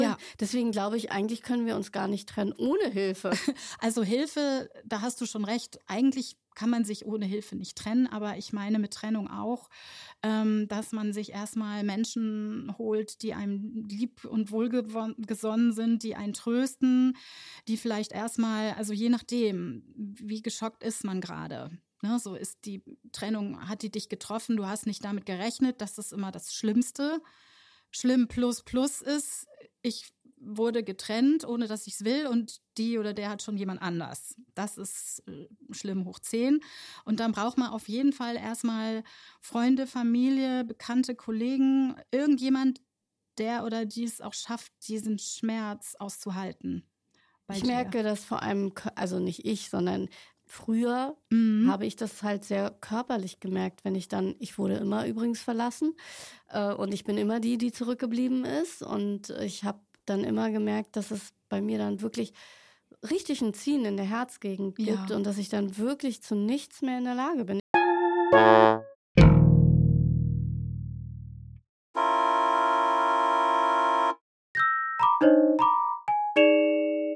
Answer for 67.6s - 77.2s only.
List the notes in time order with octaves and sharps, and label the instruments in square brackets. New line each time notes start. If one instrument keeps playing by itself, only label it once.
[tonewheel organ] F4 A5 [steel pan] G#5
[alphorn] A2 [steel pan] C#5
[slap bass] D#1 C#2 D#3 F3
[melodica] C#4 E4 F4 A#4
[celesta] E6 G6 A#6
A#5 B5 D6
D4 D#4 C5 C#5 D#5
A#5 B5 D6
G#5
D#4 G#4 D5 C#7 E7 F7